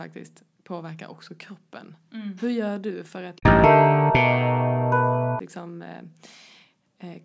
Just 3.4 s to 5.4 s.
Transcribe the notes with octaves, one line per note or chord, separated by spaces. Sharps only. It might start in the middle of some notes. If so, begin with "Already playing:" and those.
A1 G2 D#4 G4
D3 A3 A#4
B2
B4